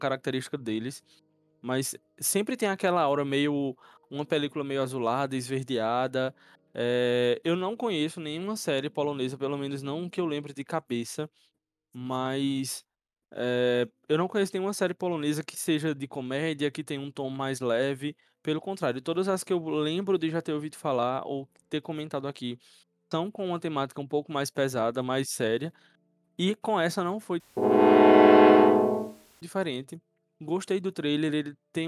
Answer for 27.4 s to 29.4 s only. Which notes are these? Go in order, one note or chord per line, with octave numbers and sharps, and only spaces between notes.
G#2 B2 G#3 A3 D#4